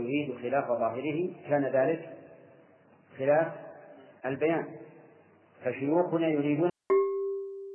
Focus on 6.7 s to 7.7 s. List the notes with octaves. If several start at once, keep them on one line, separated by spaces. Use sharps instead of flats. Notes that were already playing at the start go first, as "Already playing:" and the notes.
G4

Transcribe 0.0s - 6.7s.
يريد خلاف ظاهره كان ذلك خلاف البيان. فشيوخنا يريدون